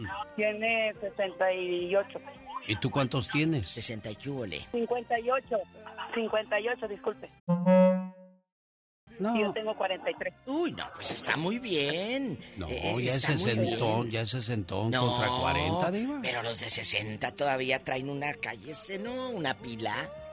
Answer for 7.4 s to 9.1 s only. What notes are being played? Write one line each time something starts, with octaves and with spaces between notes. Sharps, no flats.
F3
F#3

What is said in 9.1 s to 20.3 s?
No. Y yo tengo 43. Uy, no, pues está muy bien. No, Eh, ya está ese muy sesentón, ya ese sesentón No, contra 40, Diva. Pero los de 60 todavía traen una calle, ¿no? Una pila